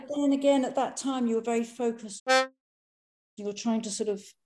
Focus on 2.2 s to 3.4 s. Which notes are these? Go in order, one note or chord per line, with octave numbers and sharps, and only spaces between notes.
C4